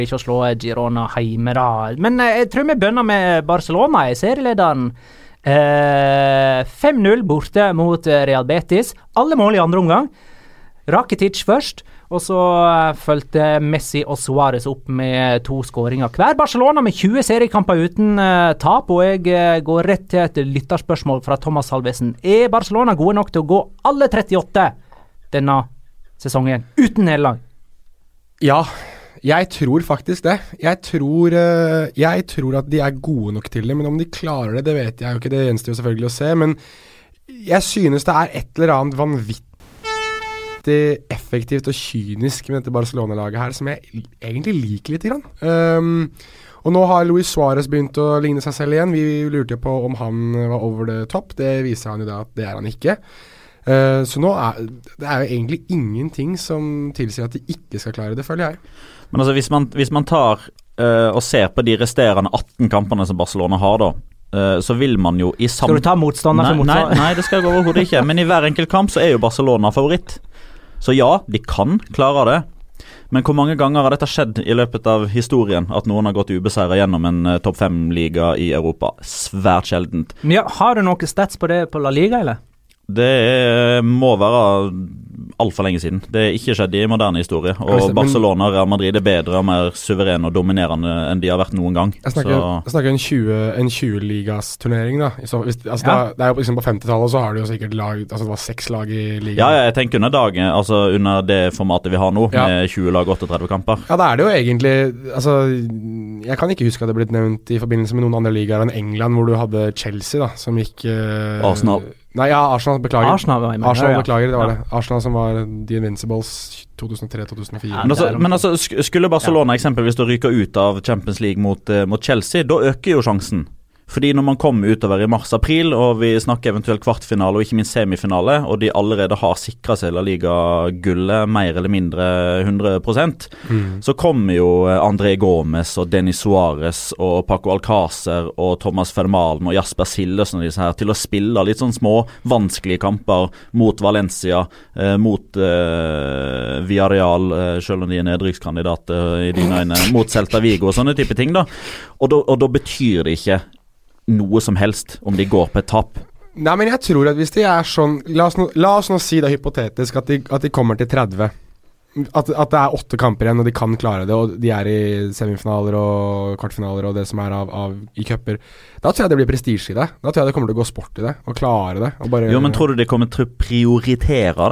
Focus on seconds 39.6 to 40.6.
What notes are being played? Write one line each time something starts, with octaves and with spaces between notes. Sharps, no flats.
A4
A4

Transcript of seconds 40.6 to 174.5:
effektivt og kynisk med dette Barcelona-laget her, som jeg egentlig liker lite grann. Um, og nå har Luis Suárez begynt å ligne seg selv igjen. Vi lurte på om han var over the top. Det viser han jo da at det er han ikke. Uh, så nå er det er jo egentlig ingenting som tilsier at de ikke skal klare det, føler jeg. Men altså, hvis man, hvis man tar uh, og ser på de resterende 18 kampene som Barcelona har, da, uh, så vil man jo i sam... Skal du ta motstander nei, for nei, nei, det skal jeg overhodet ikke. Men i hver enkelt kamp så er jo Barcelona favoritt. Så ja, de kan klare det. Men hvor mange ganger har dette skjedd i løpet av historien? At noen har gått ubeseira gjennom en uh, topp fem-liga i Europa? Svært sjeldent. Ja, har du noen stats på det på La Liga, eller? Det må være altfor lenge siden. Det er ikke skjedd i moderne historie. Og Barcelona og Real Madrid er bedre og mer suverene og dominerende enn de har vært noen gang. Jeg snakker, Så jeg snakker en 20 en 20-ligas-turnering, da. Så, hvis, altså, Ja. da. Det er jo liksom På 50-tallet så har du jo sikkert lag Altså det var seks lag i ligaen. ja, ja, jeg tenker under dagen, altså under det formatet vi har nå, Ja. med 20 lag, og 38 kamper. Ja, da er det jo egentlig Altså, jeg kan ikke huske at det er blitt nevnt i forbindelse med noen andre ligaer enn England, hvor du hadde Chelsea, da, som gikk eh, Arsenal. Nei, ja, Arsenal. Beklager. Arsenal var med. Arsenal, Ja, ja. beklager, det var Ja. det. Arsenal som var The Invincibles 2003-2004. Ja, Men altså, men altså sk- skulle Barcelona eksempelvis ryke ut av Champions League mot, eh, mot Chelsea, da øker jo sjansen. Fordi når man kommer utover i mars-april, og vi snakker eventuelt kvartfinale og ikke minst semifinale, og de allerede har sikra seg La Liga-gullet mer eller mindre 100 mm. så kommer jo eh, André Gomez og Denis Suárez og Paco Alcácer og Thomas Fermalen og Jasper Sillesen og disse her til å spille litt sånn små, vanskelige kamper mot Valencia, eh, mot eh, Villarreal, eh, selv om de er nedrykkskandidater i dine øyne, mot Celta Vigo og sånne type ting. da, og da betyr det ikke noe som helst om de går på et tap. Nei, men jeg tror at hvis de er sånn La oss nå, la oss nå si da hypotetisk at de, at de kommer til 30. At, at det er åtte kamper igjen, og de kan klare det, og de er i semifinaler og kvartfinaler og det som er av, av i cuper. Da tror jeg det blir prestisje i det. Da tror jeg det kommer til å gå sport i det, og klare det. Bare, Jo, men tror du de kommer til å prioritere